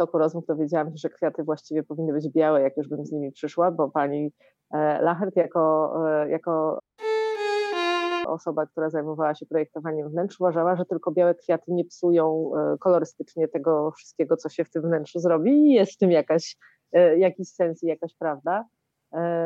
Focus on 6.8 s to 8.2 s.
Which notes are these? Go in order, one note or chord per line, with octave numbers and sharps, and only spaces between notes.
A4
G#4
F4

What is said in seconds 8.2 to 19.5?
osoba, która zajmowała się projektowaniem wnętrz, uważała, że tylko białe kwiaty nie psują e, kolorystycznie tego wszystkiego, co się w tym wnętrzu zrobi i jest w tym jakaś, jakiś sens i jakaś prawda.